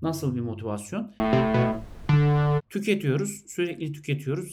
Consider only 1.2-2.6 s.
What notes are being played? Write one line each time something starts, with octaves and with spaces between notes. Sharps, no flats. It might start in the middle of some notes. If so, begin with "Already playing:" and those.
Already playing: A2
C3
B2
D3